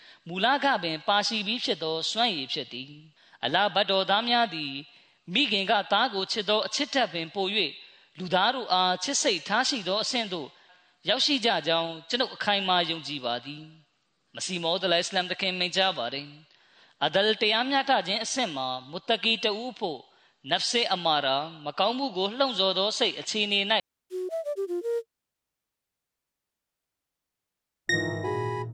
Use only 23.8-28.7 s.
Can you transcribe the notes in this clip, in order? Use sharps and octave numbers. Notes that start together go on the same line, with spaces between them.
F#4
E5
D5
G4
F4
A#4
G#2 D#3 E3 F4 A#6
A#2 F#4 G#4 G#5 B5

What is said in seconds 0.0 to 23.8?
မူလကပင်ပါရှိပြီးဖြစ်သောစွမ်းရည်ဖြစ်သည်အလားဘတ်တော်သားများသည်မိခင်ကသားကိုချစ်သောအချစ်တက်ပင်ပို၍လူသားတို့အားချစ်စိတ်ထားရှိသောအဆင့်သို့ရောက်ရှိကြကြောင်းကျွန်ုပ်အခိုင်အမာယုံကြည်ပါသည်မစီမောဒလအစ္စလမ်တခင်မိန့်ကြားပါတယ်အဒလ်တရားမျှတခြင်းအဆင့်မှာမုတကီတူဖို့နဖ်စေအမာရာမကောင်းမှုကိုလှုံ့ဆော်သောစိတ်အခြေအနေ၌